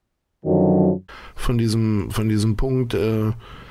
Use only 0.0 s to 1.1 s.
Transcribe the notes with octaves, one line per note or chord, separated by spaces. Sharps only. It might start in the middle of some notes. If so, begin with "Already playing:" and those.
F#2 D3 D#3 F3 F#3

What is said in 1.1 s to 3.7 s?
von diesem, von diesem Punkt, äh,